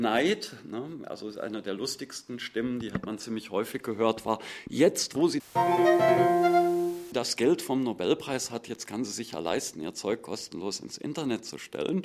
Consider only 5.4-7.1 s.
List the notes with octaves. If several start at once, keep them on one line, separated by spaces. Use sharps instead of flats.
F3 A#5
F#3 A5
F3
D#5
F3 E5
F#3
F3
F5
F5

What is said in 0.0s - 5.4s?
Neid, ne? also eine der lustigsten Stimmen, die hat man ziemlich häufig gehört, war, jetzt wo sie